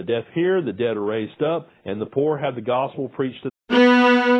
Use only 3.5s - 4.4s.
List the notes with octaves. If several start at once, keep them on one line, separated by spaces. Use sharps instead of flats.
B3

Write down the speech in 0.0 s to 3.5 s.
deaf hear, the dead are raised up, and the poor have the gospel preached to